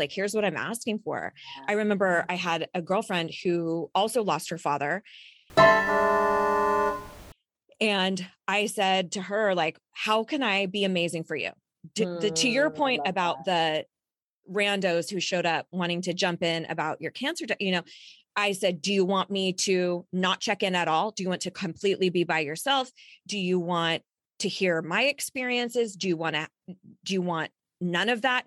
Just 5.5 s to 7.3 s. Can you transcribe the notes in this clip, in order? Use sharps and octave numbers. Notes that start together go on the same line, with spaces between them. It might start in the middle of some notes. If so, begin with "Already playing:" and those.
G3 A4 E5 C6
G#3 D4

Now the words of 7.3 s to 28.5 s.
And I said to her, like, how can I be amazing for you? To, the, to your Mm, point about the randos who showed up wanting to jump in about your cancer, di- you know, I said, do you want me to not check in at all? Do you want to completely be by yourself? Do you want to hear my experiences? Do you want to, do you want none of that?